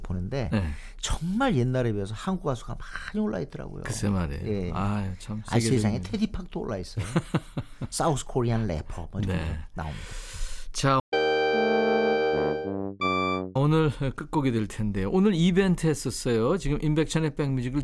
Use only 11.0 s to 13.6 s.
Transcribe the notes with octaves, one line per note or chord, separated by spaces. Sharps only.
D#2 G5
A3
D2
G2
F#2 D6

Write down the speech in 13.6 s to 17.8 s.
오늘 끝곡이 될 텐데요. 오늘 이벤트 했었어요. 지금 인백션의 백뮤직을